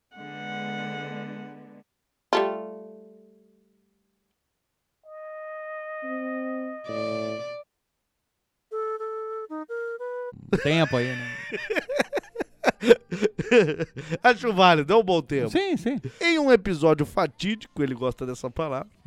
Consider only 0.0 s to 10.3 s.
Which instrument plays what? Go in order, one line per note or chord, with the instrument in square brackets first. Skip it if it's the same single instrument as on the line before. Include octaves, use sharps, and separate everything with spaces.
[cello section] D3 G#3 B3 [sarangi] F#5
[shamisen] G3 A3 F4
[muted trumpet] D#5
[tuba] C4
[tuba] A2 [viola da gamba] D5
[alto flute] A4
A4
D#4
A#4
B4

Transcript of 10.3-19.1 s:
tempo aí, né? Acho válido, é um bom tempo. Sim, sim. Em um episódio fatídico, ele gosta dessa palavra.